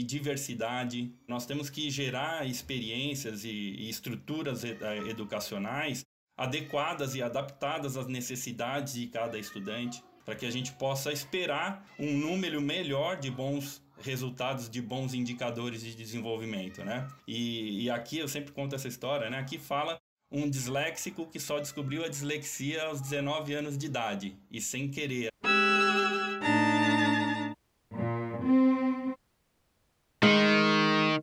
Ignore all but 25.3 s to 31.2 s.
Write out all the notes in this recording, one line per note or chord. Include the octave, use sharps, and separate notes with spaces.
G#3 G4 E6 F#6 G#6
A2 D4 D#4 A5 A#5
A#2
C4
D#3 G#3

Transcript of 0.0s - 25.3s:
diversidade. Nós temos que gerar experiências e, e estruturas eh, educacionais adequadas e adaptadas às necessidades de cada estudante, para que a gente possa esperar um número melhor de bons resultados de bons indicadores de desenvolvimento, né? E, e, aqui eu sempre conto essa história, né? Aqui fala um disléxico que só descobriu a dislexia aos 19 anos de idade e sem querer